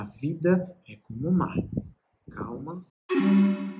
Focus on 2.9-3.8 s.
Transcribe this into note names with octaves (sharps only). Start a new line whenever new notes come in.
F#4
C#4
G3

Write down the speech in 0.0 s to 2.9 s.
vida é como um mar, calma,